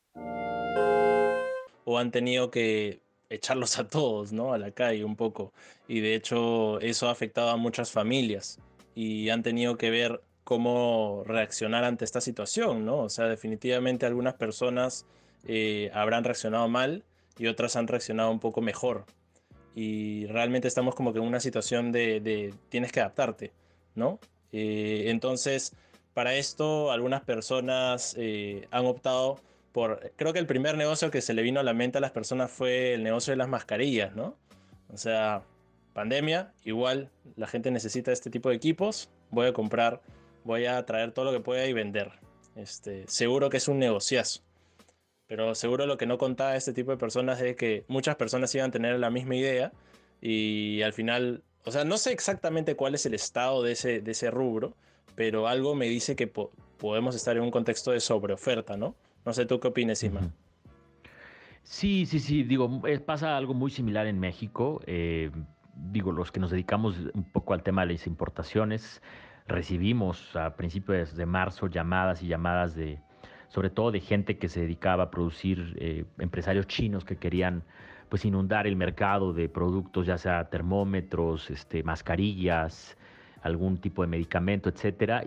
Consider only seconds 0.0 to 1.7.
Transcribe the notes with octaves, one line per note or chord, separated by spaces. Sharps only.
A#1 D#2 D4 F5
G#4 C5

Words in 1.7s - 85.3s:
o han tenido que echarlos a todos, ¿no? A la calle un poco. Y de hecho eso ha afectado a muchas familias y han tenido que ver cómo reaccionar ante esta situación, ¿no? O sea, definitivamente algunas personas eh, habrán reaccionado mal y otras han reaccionado un poco mejor. Y realmente estamos como que en una situación de, tienes que adaptarte, ¿no? Eh, entonces, para esto algunas personas eh, han optado por, creo que el primer negocio que se le vino a la mente a las personas fue el negocio de las mascarillas, ¿no? O sea, pandemia, igual la gente necesita este tipo de equipos, voy a comprar voy a traer todo lo que pueda y vender. Este, seguro que es un negociazo. Pero seguro lo que no contaba este tipo de personas es que muchas personas iban a tener la misma idea y al final, o sea, no sé exactamente cuál es el estado de ese, de ese rubro, pero algo me dice que podemos estar en un contexto de sobreoferta, ¿no? No sé tú qué opinas, Ima. Sí, sí, sí, digo, pasa algo muy similar en México. Eh, digo, los que nos dedicamos un poco al tema de las importaciones, recibimos a principios de marzo llamadas y llamadas de, sobre todo de gente que se dedicaba a producir, eh, empresarios chinos que querían pues inundar el mercado de productos, ya sea termómetros, este, mascarillas, algún tipo de medicamento, etcétera.